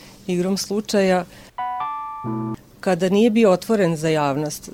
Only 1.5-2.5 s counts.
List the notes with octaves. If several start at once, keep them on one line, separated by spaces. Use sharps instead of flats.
F#5 B5
A5 D6
B2 A3 E4